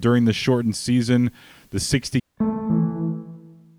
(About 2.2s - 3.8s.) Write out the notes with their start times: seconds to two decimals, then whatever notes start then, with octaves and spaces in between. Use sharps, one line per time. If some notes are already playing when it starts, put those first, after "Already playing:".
2.40 A3
2.70 E3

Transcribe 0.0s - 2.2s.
during the shortened season, the 60